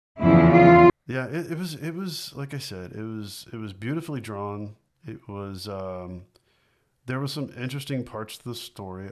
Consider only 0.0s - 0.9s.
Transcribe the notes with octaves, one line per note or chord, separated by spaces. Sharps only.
E2 C#3 F3 E4
F4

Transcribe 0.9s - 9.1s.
Yeah, it, it was it was like I said, it was it was beautifully drawn. It was um, there was some interesting parts to the story.